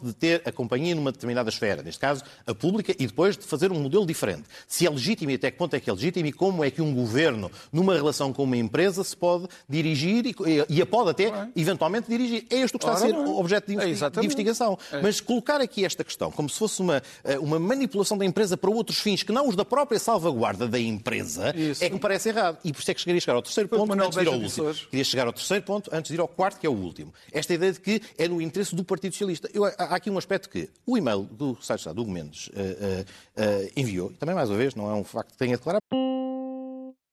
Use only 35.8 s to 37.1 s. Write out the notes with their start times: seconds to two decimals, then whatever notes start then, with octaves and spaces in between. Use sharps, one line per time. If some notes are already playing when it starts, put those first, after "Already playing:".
35.93 C4